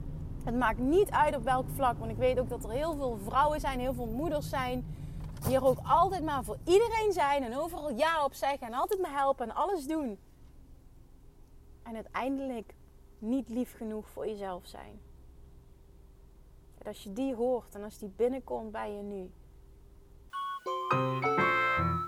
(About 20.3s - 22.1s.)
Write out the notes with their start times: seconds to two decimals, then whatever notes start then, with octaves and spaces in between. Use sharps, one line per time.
20.33 C#6 F#6
20.66 F#4 C5 C6 D6
20.91 C3 C4 D#6
21.22 C#4 A4 F#5 E6 C#7
21.38 A#1 C5 C#6
21.77 F2 B2 E3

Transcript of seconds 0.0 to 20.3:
Het maakt niet uit op welk vlak, want ik weet ook dat er heel veel vrouwen zijn, heel veel moeders zijn, die er ook altijd maar voor iedereen zijn en overal ja op zeggen en altijd me helpen en alles doen. En uiteindelijk niet lief genoeg voor jezelf zijn. En als je die hoort en als die binnenkomt bij je nu,